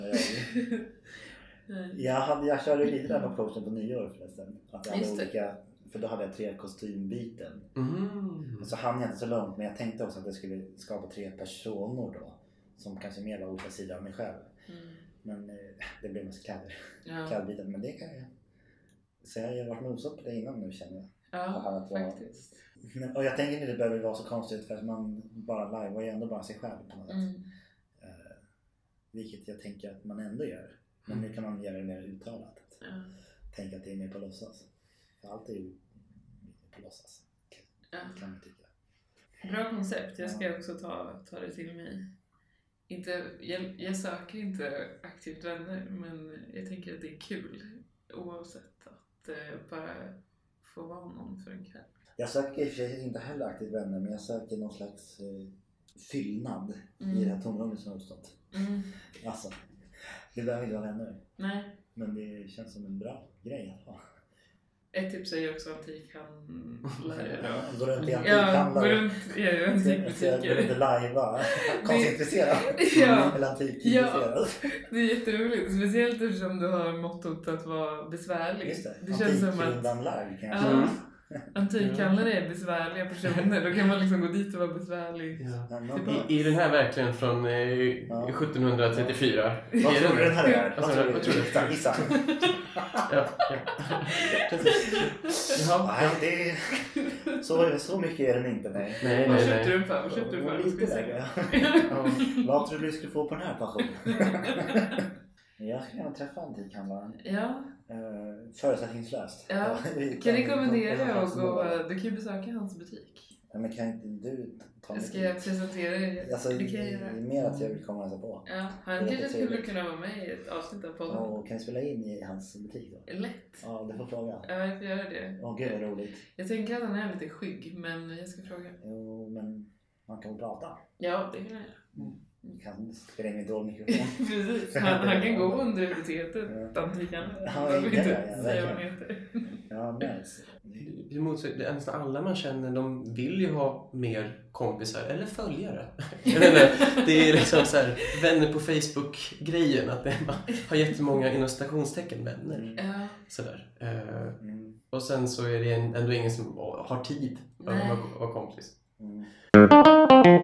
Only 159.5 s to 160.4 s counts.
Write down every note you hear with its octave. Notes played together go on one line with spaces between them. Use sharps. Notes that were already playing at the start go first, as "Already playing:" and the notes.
G#2
D4
D#4
C4
F3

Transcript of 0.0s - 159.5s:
Nej. Jag, hade, jag körde lite där på coachen på nyår förresten. Att jag hade olika, för då hade jag tre kostymbyten. Mm. Så hann jag inte så långt men jag tänkte också att jag skulle skapa tre personer då. Som kanske mer var olika sidor av mig själv. Mm. Men eh, det blev mest kläder. Ja. Klädbyten. Men det kan jag. Så jag har ju varit nosad på det innan nu känner jag. ja, faktiskt. Men, och jag tänker inte det behöver vara så konstigt för att man bara livear ju ändå bara sig själv på något sätt. Mm. Eh, vilket jag tänker att man ändå gör. Men nu kan man göra det mer uttalat. Ja. Tänk att det är mer på låtsas. För allt är ju på låtsas. Ja. Kan man tycka. Bra koncept. Jag ska också ta, ta det till mig. Inte, jag, jag söker inte aktivt vänner men jag tänker att det är kul oavsett att eh, bara få vara någon för en kväll. Jag söker i och för sig inte heller aktivt vänner men jag söker någon slags eh, fyllnad i Mm. det här tomrummet som har uppstått. Mm. Alltså, vi behöver inte vara vänner. Nej. Men det känns som en bra grej att ha. Ett tips är ju också antikhandlare. då. Gå runt i Ja, gå antikhandlare. runt i Gå runt och antikbutiker. lajva. Konstintresserad. Ja. Eller antikintresserad. Det är jätteroligt, speciellt eftersom du har mottot att vara besvärlig. Just det. det känns som att kanske. ja, Mm. antikhandlare är besvärliga personer. Då kan man liksom gå dit och vara besvärlig. Ja. I, I den här verkligen från eh, Ja. 1734. Vad Är tror du den här är? Vad Vad tror du? Gissa, Gissa. Ja, ja. Precis. Jaha. Nej, det är... så, så mycket är den inte. Nej. Nej, Vad nej, köpte nej. du för? Vad köpte du för? Lite lägre. Ja. Vad tror du du skulle få på den här passionen? Jag skulle gärna träffa antikhandlaren. Ja, Uh, förutsättningslöst. Ja, kan rekommendera dig att gå... Du kan ju besöka hans butik. Ja, men kan inte du ta mig Ska jag presentera dig? Alltså, det kan jag är göra. mer att jag vill komma och hälsa på. Ja, han kanske skulle kunna vara med i ett avsnitt av podden. Och kan vi spela in i hans butik då? Lätt. Ja, du får fråga. Ja, jag får göra det. Åh gud vad roligt. Jag tänker att han är lite skygg, men jag ska fråga. Jo, men man kan väl prata? Ja, det kan jag göra. Vi kan dold mikrofon. Precis. Han, han kan gå under. Ja, Jag vill ja, inte ja, säga vad han heter. Ja, nice. Vi motsäger- det är nästan alla man känner de vill ju ha mer kompisar eller följare. Det är liksom så här, vänner på Facebook-grejen. Att man har jättemånga inom citationstecken vänner. Mm. Sådär. Eh, Mm. och sen så är det ändå ingen som har tid att vara kompis. Mm.